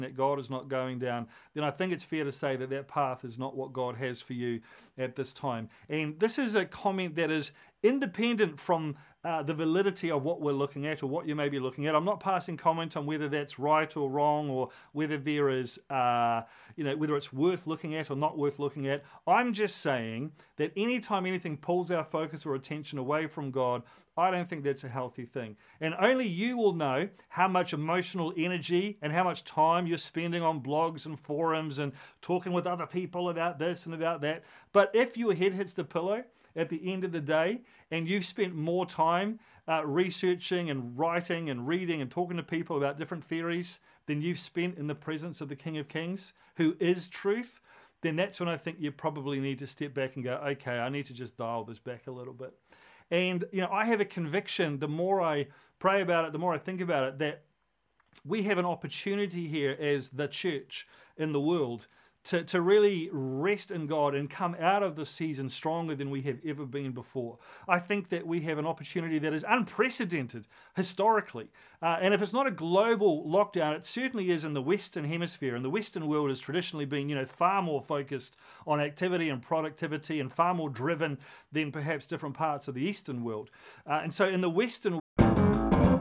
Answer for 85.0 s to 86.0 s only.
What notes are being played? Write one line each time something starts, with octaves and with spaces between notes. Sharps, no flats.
B1 A2 D#3
F#2 C#3 G#3
A1
G1 F2 D3 D#3
E2 F#3 B3 C4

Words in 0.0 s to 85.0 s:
that God is not going down, then I think it's fair to say that that path is not what God has for you at this time. And this is a comment that is independent from uh, the validity of what we're looking at or what you may be looking at. I'm not passing comment on whether that's right or wrong or whether there is, uh, you know, whether it's worth looking at or not worth looking at. I'm just saying that anytime anything pulls our focus or attention away from God, I don't think that's a healthy thing. And only you will know how much emotional energy and how much time you're spending on blogs and forums and talking with other people about this and about that. But if your head hits the pillow, at the end of the day, and you've spent more time uh, researching and writing and reading and talking to people about different theories than you've spent in the presence of the King of Kings, who is truth, then that's when I think you probably need to step back and go, okay, I need to just dial this back a little bit. And, you know, I have a conviction the more I pray about it, the more I think about it, that we have an opportunity here as the church in the world to, to really rest in God and come out of this season stronger than we have ever been before. I think that we have an opportunity that is unprecedented historically. Uh, and if it's not a global lockdown, it certainly is in the Western Hemisphere. And the Western world has traditionally been, you know, far more focused on activity and productivity and far more driven than perhaps different parts of the Eastern world. Uh, and so in the Western